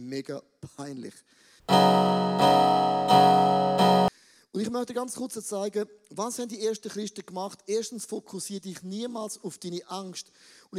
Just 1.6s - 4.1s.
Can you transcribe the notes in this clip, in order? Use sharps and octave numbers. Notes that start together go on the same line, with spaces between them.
F#2 C#3 F#3 B3 D#4
F#2 C#3 F#3 B3 D#4
F#2 C#3 F#3 B3 D#4
F#2 C#3 F#3 B3 D#4